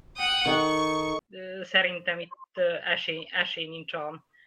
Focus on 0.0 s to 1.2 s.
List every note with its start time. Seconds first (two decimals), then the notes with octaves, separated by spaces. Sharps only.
0.16 F#5 G5 D#6
0.46 D#3 D#4 A4 C#6